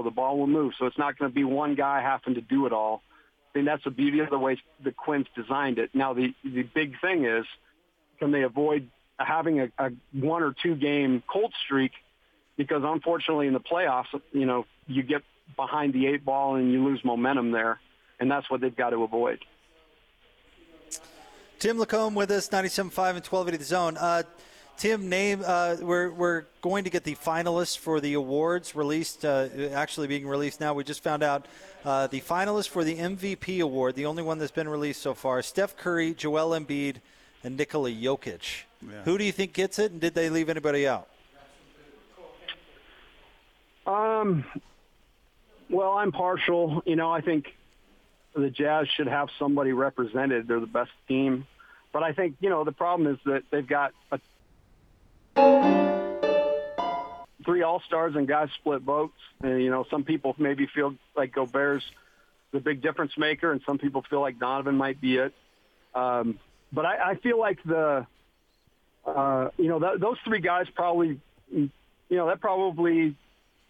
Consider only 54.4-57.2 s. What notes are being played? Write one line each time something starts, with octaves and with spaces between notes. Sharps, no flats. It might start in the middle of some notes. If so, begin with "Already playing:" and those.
C4 A#4 C#5 G#5 A5
G3 D4 F4
A4 D5
F5 B5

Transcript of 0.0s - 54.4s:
The ball will move. So it's not going to be one guy having to do it all. I think that's the beauty of the way the Quinn's designed it. Now, the, the big thing is, can they avoid having a, a one or two game cold streak– because unfortunately in the playoffs, you know, you get behind the eight ball and you lose momentum there, and that's what they've got to avoid. Tim LaComb with us, 97.5 and 1280 The Zone. Uh, Tim, name uh, we're we're going to get the finalists for the awards released. Uh, actually, being released now. We just found out uh, the finalists for the MVP award, the only one that's been released so far: Steph Curry, Joel Embiid, and Nikola Jokic. Yeah. Who do you think gets it, and did they leave anybody out? Um, well, I'm partial. You know, I think the Jazz should have somebody represented. They're the best team. But I think, you know, the problem is that they've got a,